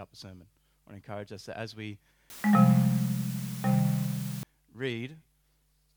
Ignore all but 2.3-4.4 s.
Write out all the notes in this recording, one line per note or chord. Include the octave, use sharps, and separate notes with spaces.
G#3
C3 F3 G3
C3 D#3 G3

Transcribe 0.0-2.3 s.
up a sermon. I want to encourage us that as we